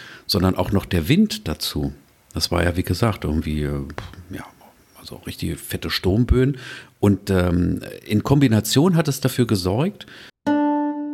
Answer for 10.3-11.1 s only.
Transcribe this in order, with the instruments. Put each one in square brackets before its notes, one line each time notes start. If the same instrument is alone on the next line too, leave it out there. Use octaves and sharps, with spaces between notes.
[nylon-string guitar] D4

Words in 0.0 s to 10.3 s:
sondern auch noch der Wind dazu. Das war ja, wie gesagt, irgendwie, äh, ja, also richtige fette Sturmböen. Und ähm, in Kombination hat es dafür gesorgt,